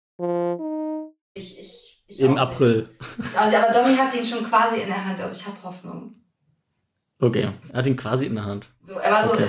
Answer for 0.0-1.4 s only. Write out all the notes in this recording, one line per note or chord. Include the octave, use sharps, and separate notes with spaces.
F3
D#4